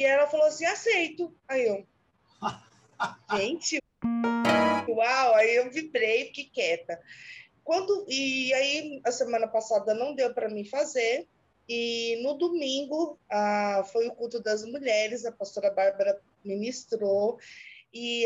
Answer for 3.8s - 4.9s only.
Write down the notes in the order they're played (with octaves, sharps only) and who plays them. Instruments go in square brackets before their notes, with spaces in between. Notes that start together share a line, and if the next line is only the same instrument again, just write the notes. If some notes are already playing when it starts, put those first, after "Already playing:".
[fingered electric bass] A#3
[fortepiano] A#4
[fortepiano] G2 E4 F6 [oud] D#4 D#5 [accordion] A#4 G#5 B5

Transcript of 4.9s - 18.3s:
uau! Aí eu vibrei, fiquei quieta. Quando e aí a semana passada não deu para mim fazer e no domingo ah, foi o culto das mulheres, a pastora Bárbara ministrou e